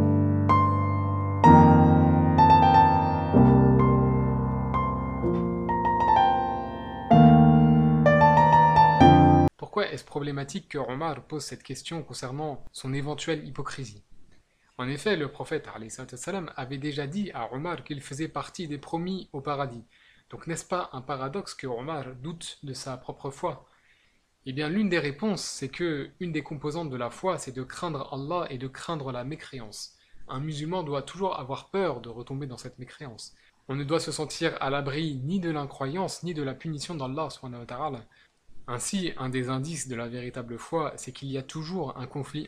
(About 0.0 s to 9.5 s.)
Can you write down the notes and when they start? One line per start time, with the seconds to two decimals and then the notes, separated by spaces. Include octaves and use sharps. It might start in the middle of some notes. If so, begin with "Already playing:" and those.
Already playing: G2 D3 A3
0.49 C6
1.44 F2 D#3 A#3 A#5
2.38 A5
2.50 A5
2.62 G5
2.74 A5
3.33 C2 C3 G3 A#3
3.79 C6
4.74 C6
5.22 A#2 F3 A#3
5.69 A#5
5.85 A#5
6.00 A#5
6.08 A5
6.16 G5
7.11 D#2 D#3 A3 F5
8.06 D5
8.21 A5
8.37 A#5
8.53 A#5
8.76 A5
9.00 F2 D3 F3 G5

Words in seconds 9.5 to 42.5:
Pourquoi est-ce problématique que Omar pose cette question concernant son éventuelle hypocrisie? En effet, le prophète avait déjà dit à Omar qu'il faisait partie des promis au paradis, donc n'est-ce pas un paradoxe que Omar doute de sa propre foi? Eh bien l'une des réponses, c'est que une des composantes de la foi, c'est de craindre Allah et de craindre la mécréance. Un musulman doit toujours avoir peur de retomber dans cette mécréance. On ne doit se sentir à l'abri ni de l'incroyance ni de la punition d'Allah. Ainsi, un des indices de la véritable foi, c'est qu'il y a toujours un conflit